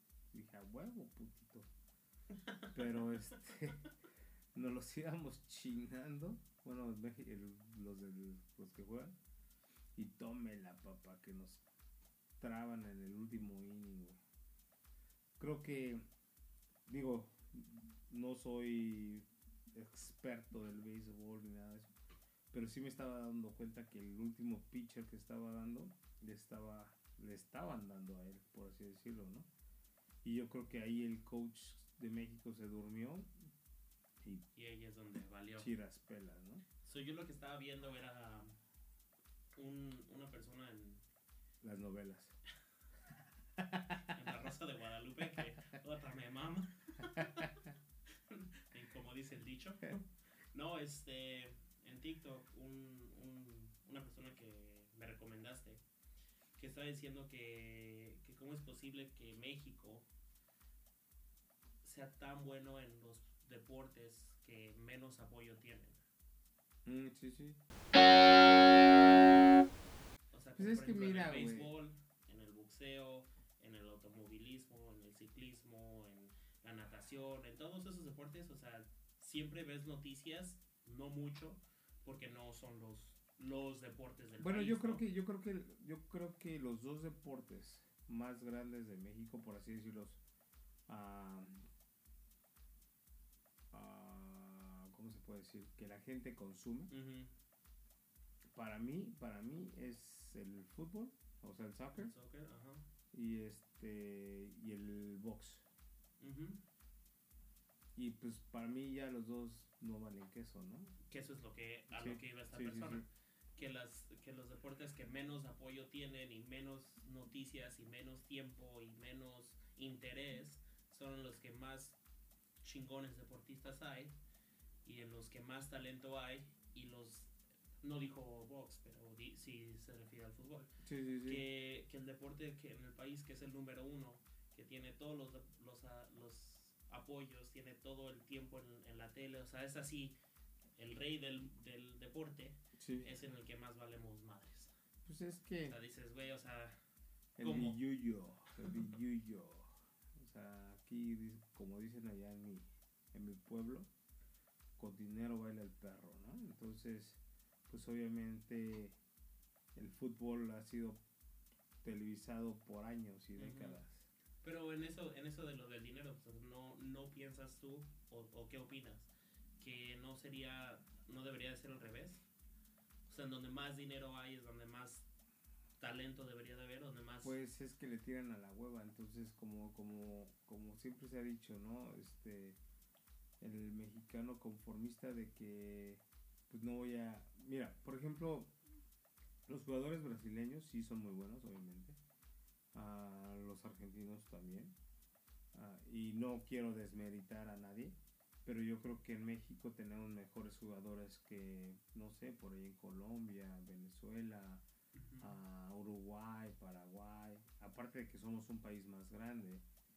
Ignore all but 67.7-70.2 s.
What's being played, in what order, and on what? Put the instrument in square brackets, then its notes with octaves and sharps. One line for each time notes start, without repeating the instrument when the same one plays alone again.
[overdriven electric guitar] C#4 F#4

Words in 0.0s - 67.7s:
Dije, a huevo, putito. Pero este nos los íbamos chingando, bueno, el los del- los que juegan y tome la papa que nos traban en el último inning. Creo que, digo, no soy experto del béisbol ni nada de eso, pero sí me estaba dando cuenta que el último pitcher que estaba dando le estaba le estaban dando a él, por así decirlo, ¿no? Y yo creo que ahí el coach de México se durmió y Y ahí es donde valió. chiras pelas, ¿no? So, yo lo que estaba viendo era un, una persona en, Las novelas. en la Rosa de Guadalupe que otra me mama. Y como dice el dicho. No, este, en TikTok, un, un- una persona que me recomendaste, que estaba diciendo que, que cómo es posible que México sea tan bueno en los deportes que menos apoyo tienen. Mm, sí, sí.